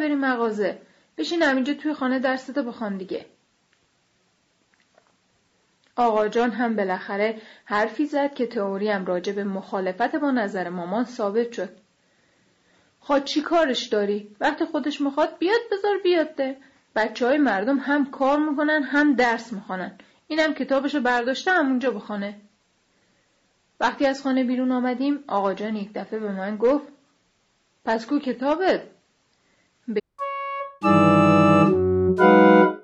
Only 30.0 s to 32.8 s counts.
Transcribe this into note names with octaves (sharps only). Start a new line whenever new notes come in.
C#5
G2 D#3 E3 G#4 D5 E6
F#2 F#3
F#3 G#3 D#4 B4 F5 F#5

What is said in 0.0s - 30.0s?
بری مغازه بشین همینجا توی خانه درستو بخوان دیگه آقا جان هم بالاخره حرفی زد که تئوریم راجع به مخالفت با نظر مامان ثابت شد. خود چی کارش داری؟ وقتی خودش می‌خواد بیاد بذار بیاد ده. بچه های مردم هم کار می‌کنن هم درس می‌خوانن. اینم کتابشو برداشته همونجا بخونه. وقتی از خانه بیرون آمدیم آقا جان یک دفعه به من گفت پس کو کتابت؟ به